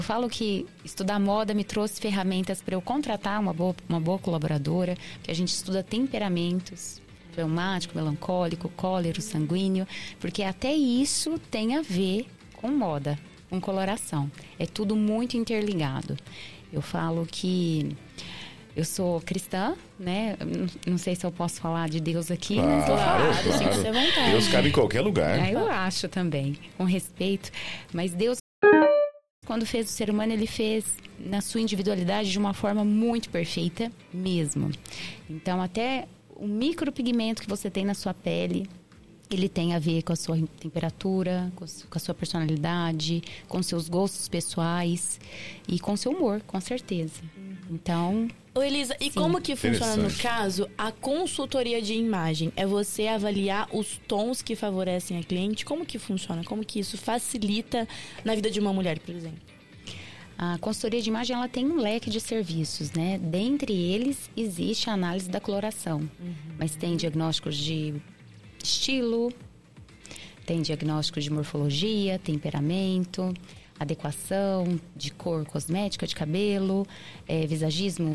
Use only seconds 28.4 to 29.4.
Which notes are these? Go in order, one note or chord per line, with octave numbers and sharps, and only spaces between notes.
G#4
D#4
D5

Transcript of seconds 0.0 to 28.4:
falo que estudar moda me trouxe ferramentas para eu contratar uma boa, uma boa colaboradora, que a gente estuda temperamentos, reumático, melancólico, cólero, sanguíneo, porque até isso tem a ver com moda, com coloração. É tudo muito interligado. Eu falo que eu sou cristã, né? Não sei se eu posso falar de Deus aqui, claro, mas claro, claro. Deus cabe em qualquer lugar. É, eu acho também, com respeito. Mas Deus,